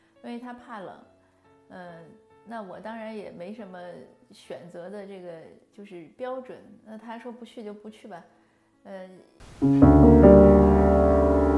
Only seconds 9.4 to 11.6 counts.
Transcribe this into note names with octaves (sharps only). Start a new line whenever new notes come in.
C#3
D2
A#3
G3